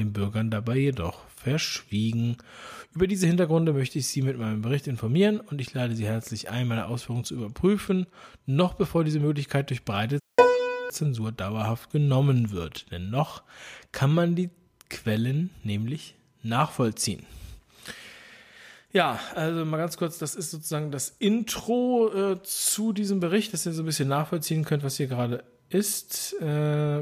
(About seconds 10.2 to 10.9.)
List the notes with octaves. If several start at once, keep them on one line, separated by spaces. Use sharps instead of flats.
B4